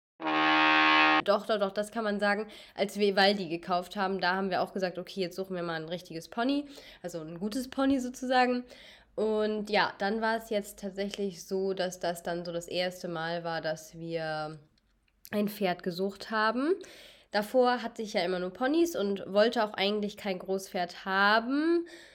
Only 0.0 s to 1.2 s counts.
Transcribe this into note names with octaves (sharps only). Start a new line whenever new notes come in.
D#2 D#3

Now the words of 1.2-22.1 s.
doch, doch, doch, das kann man sagen, als wir Waldi gekauft haben, da haben wir auch gesagt, okay, jetzt suchen wir mal ein richtiges Pony, also ein gutes Pony sozusagen. Und ja, dann war es jetzt tatsächlich so, dass das dann so das erste Mal war, dass wir ein Pferd gesucht haben. Davor hatte ich ja immer nur Ponys und wollte auch eigentlich kein Großpferd haben